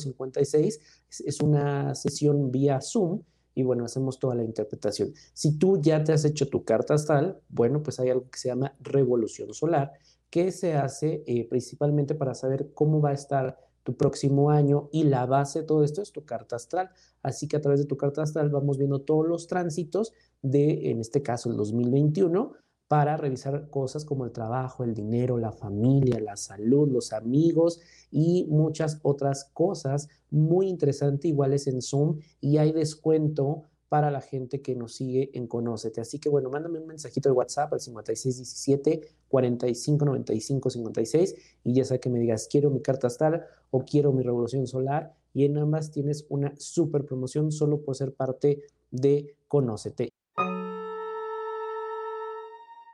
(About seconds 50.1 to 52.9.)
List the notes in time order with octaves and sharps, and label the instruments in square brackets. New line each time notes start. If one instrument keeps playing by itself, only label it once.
[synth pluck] F#3 [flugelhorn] A4 [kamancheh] A#5 [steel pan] D#6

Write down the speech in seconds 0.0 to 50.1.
56. Es, una sesión vía Zoom y bueno, hacemos toda la interpretación. Si tú ya te has hecho tu carta astral, bueno, pues hay algo que se llama revolución solar, que se hace eh, principalmente para saber cómo va a estar tu próximo año y la base de todo esto es tu carta astral. Así que a través de tu carta astral vamos viendo todos los tránsitos de, en este caso, el 2021 para revisar cosas como el trabajo, el dinero, la familia, la salud, los amigos y muchas otras cosas muy interesantes iguales en Zoom y hay descuento para la gente que nos sigue en Conócete. Así que bueno, mándame un mensajito de WhatsApp al 5617 4595 56 y ya sea que me digas quiero mi carta astral o quiero mi revolución solar y en ambas tienes una super promoción solo por ser parte de Conócete.